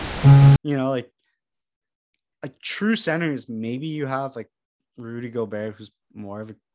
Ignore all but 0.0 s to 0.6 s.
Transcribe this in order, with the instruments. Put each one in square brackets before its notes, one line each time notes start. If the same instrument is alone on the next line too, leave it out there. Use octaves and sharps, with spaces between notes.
[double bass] C#3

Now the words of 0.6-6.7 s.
You know, like like true centers, maybe you have like Rudy Gobert, who's more of a